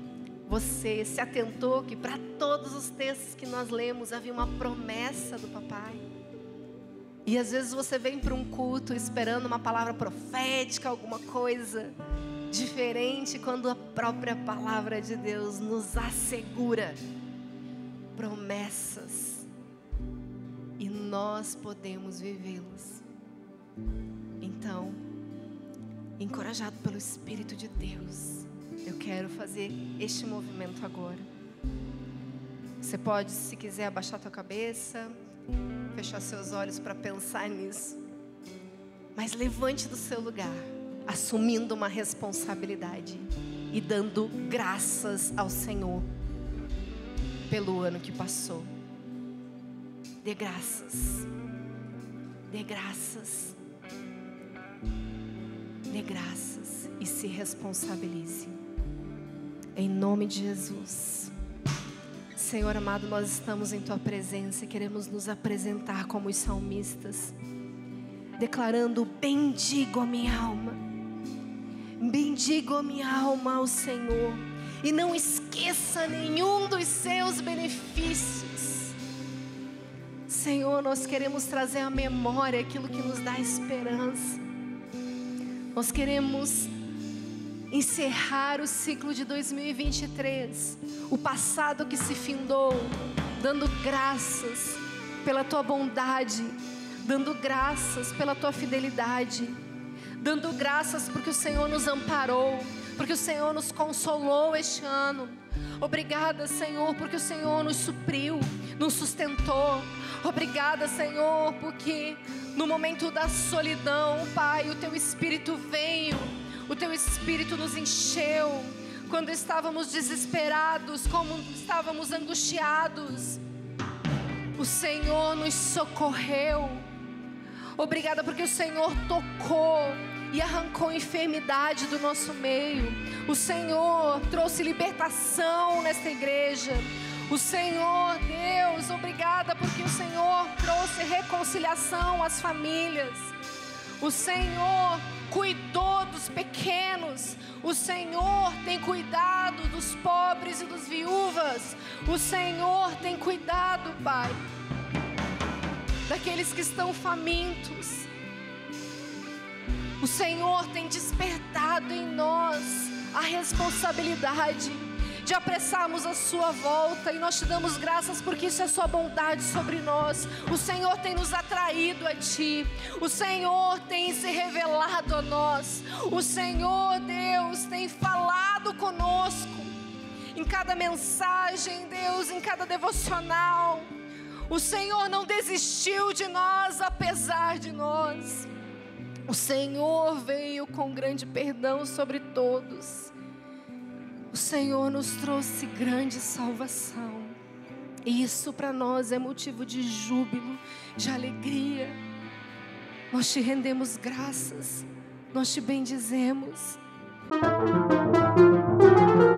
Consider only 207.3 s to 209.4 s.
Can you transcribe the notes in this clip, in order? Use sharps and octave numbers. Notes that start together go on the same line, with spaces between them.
D#4
A2 E4
A2
E4
F3
F3 D#4
A2
E4
A2
F3 F4
F3
A2
G4
A2 F#4
F3 G#4
A4
F3 A#4